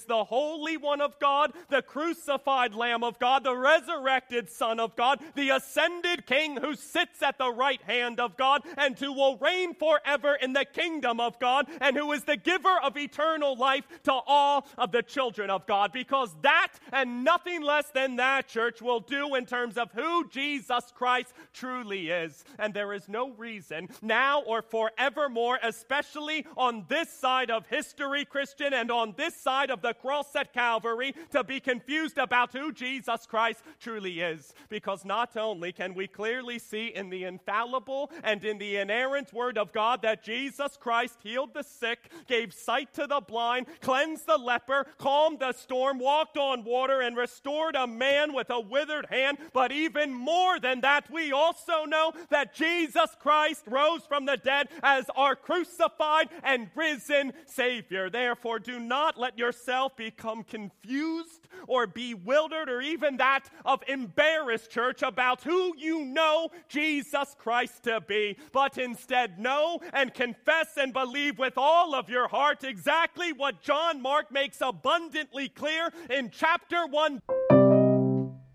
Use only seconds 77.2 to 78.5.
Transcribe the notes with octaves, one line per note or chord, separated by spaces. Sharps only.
C5
C3 G3 C4 D5
D#5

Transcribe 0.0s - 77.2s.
the Holy One of God, the crucified Lamb of God, the resurrected Son of God, the ascended King who sits at the right hand of God, and who will reign forever in the kingdom of God, and who is the giver of eternal life to all of the children of God? because that and nothing less than that, church, will do in terms of who Jesus Christ truly is. And there is no reason now or forevermore, especially on this side of history, Christian, and on this side of the cross at Calvary, to be confused about who Jesus Christ truly is. Because not only can we clearly see in the infallible and in the inerrant Word of God that Jesus Christ healed the sick, gave sight to the blind, cleansed the leper, calmed the storm walked on water, and restored a man with a withered hand. But even more than that, we also know that Jesus Christ rose from the dead as our crucified and risen Savior. Therefore, do not let yourself become confused or bewildered or even that of embarrassed, church, about who you know Jesus Christ to be, but instead know and confess and believe with all of your heart exactly what John Mark makes abundantly clear in chapter 1,